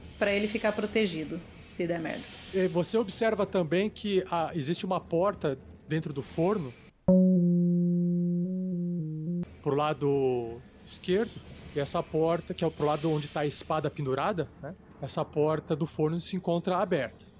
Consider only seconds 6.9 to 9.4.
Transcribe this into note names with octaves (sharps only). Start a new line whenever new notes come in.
F#3
F3
F#3
F3
D#3
F3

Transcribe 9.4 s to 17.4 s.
pro lado esquerdo, e essa porta, que é pro lado onde tá a espada pendurada, né? Essa porta do forno se encontra aberta.